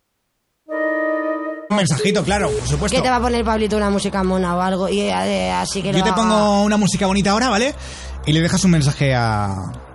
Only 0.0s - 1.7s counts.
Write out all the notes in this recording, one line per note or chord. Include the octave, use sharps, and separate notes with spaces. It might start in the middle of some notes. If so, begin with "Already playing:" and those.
D#4 E4 A4 A#4 D5 D#5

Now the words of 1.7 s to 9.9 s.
un mensajito, claro, por supuesto. ¿Qué te va a poner Pablito una música mona o algo? Y eh, así que Yo lo te haga. pongo una música bonita ahora, ¿vale? Y le dejas un mensaje a,